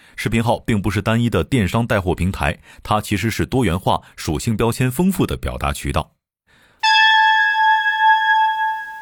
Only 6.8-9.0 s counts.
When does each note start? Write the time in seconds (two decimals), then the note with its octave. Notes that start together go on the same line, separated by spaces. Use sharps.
6.83 A5 G#6